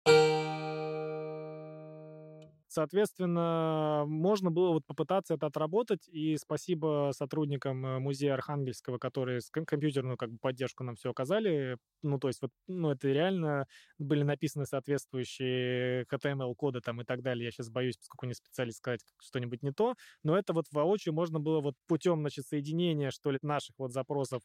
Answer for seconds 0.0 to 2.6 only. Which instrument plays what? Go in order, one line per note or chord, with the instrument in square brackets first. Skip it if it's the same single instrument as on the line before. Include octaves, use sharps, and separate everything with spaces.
[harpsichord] D#3 G4 A#4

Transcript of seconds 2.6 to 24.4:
Соответственно, можно было вот попытаться это отработать, и спасибо сотрудникам э, музея Архангельского, которые с ком- компьютерную как бы поддержку нам все оказали. Ну, то есть вот, ну, это реально были написаны соответствующие HTML-коды там и так далее. Я сейчас боюсь, поскольку не специалист, сказать что-нибудь не то. Но это вот воочию можно было вот путем, значит, соединения, что ли, наших вот запросов